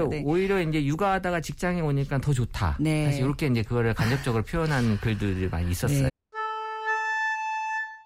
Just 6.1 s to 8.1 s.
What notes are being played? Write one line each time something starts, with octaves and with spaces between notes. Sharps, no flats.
A4
A5